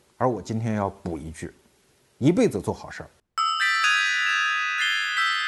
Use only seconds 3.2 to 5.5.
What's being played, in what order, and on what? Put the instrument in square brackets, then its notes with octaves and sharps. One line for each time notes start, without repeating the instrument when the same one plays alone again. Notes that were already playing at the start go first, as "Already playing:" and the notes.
[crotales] D#6 E6
G6 A6 B6 D7
D#6 E6 F#6 G#6 D#7 F7
F#6 E7
F#6 A6 C7 G7
E6 G6 B6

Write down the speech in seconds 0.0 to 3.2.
而我今天要补一句：一辈子做好事，